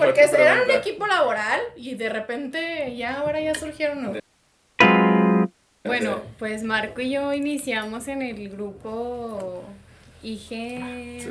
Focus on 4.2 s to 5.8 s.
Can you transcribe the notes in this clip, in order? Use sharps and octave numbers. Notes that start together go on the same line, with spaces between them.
F#3 G#3 C4 F4 B4